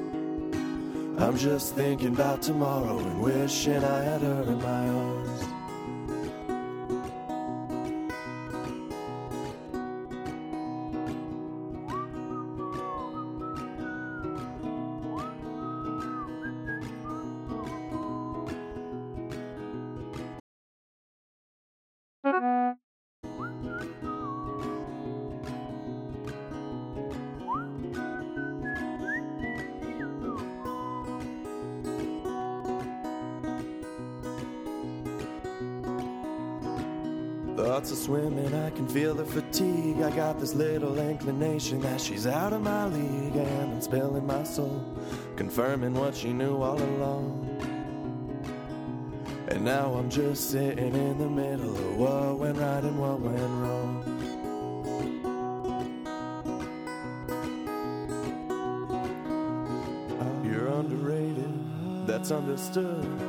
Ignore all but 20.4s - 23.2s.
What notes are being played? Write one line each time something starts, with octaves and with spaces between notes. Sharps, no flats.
C#4
F#4
B3